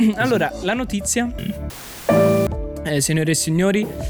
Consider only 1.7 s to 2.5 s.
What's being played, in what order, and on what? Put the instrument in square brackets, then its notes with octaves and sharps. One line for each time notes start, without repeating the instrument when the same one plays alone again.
[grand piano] A2 E3 G3 D5